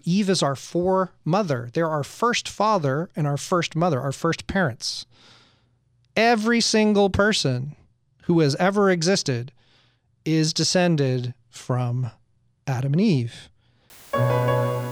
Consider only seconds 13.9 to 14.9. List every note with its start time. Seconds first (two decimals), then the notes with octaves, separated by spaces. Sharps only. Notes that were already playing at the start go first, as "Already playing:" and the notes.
14.13 B2 C#5
14.30 B4
14.48 C#5